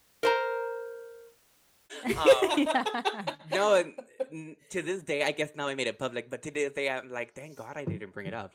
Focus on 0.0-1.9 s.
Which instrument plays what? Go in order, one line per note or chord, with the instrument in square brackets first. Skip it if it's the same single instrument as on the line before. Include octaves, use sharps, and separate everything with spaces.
[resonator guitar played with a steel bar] A#4 C5 A#5